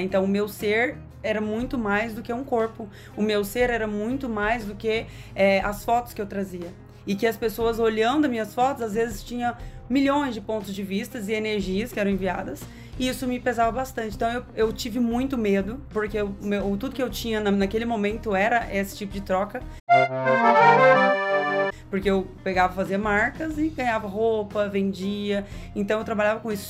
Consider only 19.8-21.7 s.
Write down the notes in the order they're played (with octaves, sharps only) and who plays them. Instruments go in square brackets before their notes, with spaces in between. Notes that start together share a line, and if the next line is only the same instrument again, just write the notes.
[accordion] C3 F5
C3
A#3 C5
G3 A4
A4
D3 A#4
C4 C5
G3 D5
G3
D3
G3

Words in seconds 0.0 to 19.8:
Então o meu ser era muito mais do que um corpo. O meu ser era muito mais do que é, as fotos que eu trazia. E que as pessoas olhando as minhas fotos, às vezes tinha milhões de pontos de vistas e energias que eram enviadas. E isso me pesava bastante. Então eu, eu tive muito medo, porque o meu- tudo que eu tinha na- naquele momento era esse tipo de troca.